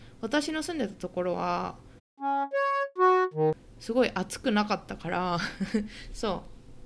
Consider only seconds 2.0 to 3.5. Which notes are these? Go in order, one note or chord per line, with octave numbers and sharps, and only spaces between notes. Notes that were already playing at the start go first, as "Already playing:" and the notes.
C#4
C#5
F#4
D#3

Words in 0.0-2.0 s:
私の住んでたところは